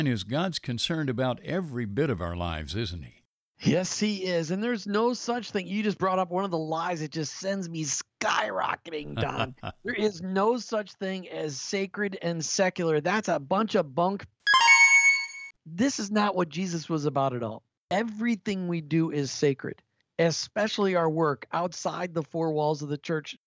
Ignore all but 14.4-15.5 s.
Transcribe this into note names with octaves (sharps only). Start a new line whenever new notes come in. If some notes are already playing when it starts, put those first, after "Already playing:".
G#6
C6
A#5
C#7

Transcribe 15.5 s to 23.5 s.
This is not what Jesus was about at all. Everything we do is sacred, especially our work outside the four walls of the church.